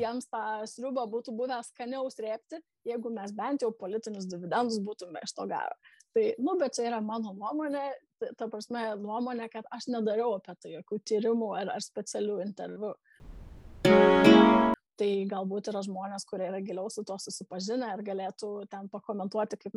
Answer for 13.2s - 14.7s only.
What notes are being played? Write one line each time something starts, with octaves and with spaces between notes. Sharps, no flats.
F#3 G#3 C#4
A#3 E4